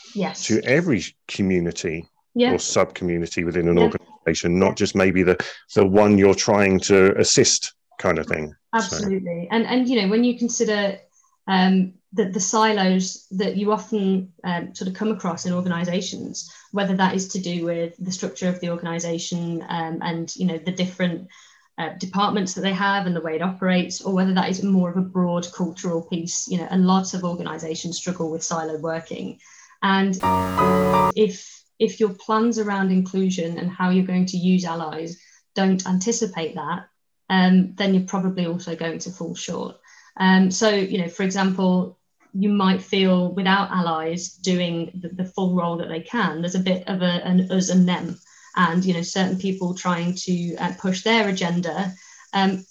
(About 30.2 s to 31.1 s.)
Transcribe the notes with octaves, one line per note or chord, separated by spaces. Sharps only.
F#2 A#5 D6
D3 F#3 B5 D#6
A#5 D6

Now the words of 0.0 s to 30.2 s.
yes. to every community yeah. or sub community within an yeah. organization, not just maybe the the one you're trying to assist kind of thing. Absolutely, so. and and you know when you consider um, the, the silos that you often um, sort of come across in organizations, whether that is to do with the structure of the organization um, and you know the different uh, departments that they have and the way it operates, or whether that is more of a broad cultural piece. You know, a lot of organizations struggle with silo working, and